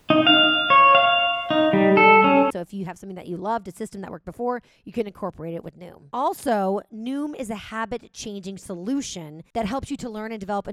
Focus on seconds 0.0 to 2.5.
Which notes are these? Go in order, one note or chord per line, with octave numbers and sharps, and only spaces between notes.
D#4
F5
C#5
F5
D#4
G3
A4
C#4